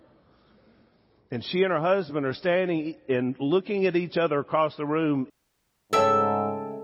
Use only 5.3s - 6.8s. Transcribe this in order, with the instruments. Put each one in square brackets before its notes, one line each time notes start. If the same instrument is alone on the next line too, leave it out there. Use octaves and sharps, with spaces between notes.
[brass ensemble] G#2 [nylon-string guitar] C#3 G#3 C#5 [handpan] A4 [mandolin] E5 G5 E6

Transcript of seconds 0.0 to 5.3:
And she and her husband are standing and looking at each other across the room